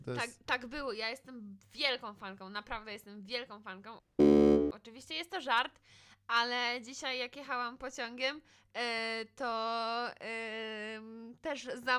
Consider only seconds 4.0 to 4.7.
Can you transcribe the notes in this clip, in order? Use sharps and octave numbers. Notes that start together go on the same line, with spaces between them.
D2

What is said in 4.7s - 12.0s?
Oczywiście jest to żart, ale dzisiaj jak jechałam pociągiem, e, to em, też za